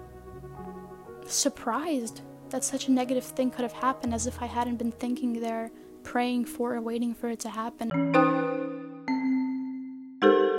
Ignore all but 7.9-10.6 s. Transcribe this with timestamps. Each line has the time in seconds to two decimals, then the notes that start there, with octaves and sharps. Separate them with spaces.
7.91 E3 C#4
8.14 D#4 B4 C5 G5 D#6 F#6
9.08 C4
10.22 G#3 D#4 G4 A4 A#4 C5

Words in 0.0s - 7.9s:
surprised that such a negative thing could have happened as if I hadn't been thinking there praying for and waiting for it to happen.